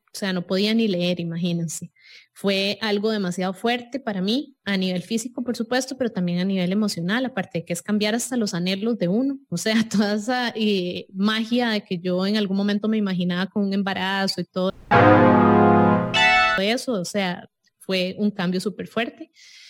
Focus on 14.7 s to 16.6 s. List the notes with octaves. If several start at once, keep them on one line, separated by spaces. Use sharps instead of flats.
G#2 B2 F3 G#3
E5 F#5 A5